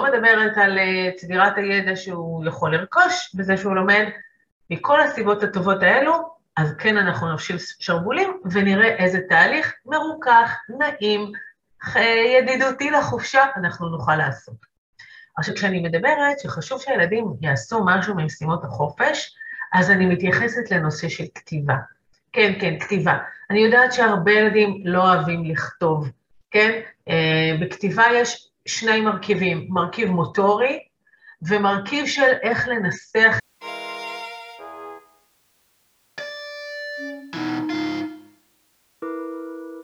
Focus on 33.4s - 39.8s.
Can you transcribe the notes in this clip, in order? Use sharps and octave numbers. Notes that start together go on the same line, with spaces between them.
E3 G#3 A#4 F5 C6
E2 G#4
D5
C#4
B2 E3 D#4
G#2 F4
E4 A#4 B4 D6